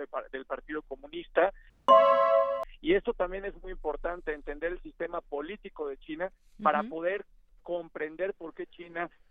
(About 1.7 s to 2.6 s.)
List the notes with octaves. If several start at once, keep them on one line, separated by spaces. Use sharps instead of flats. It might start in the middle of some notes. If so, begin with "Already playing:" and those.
C#5 E5 C6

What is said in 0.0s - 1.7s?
del Partido Comunista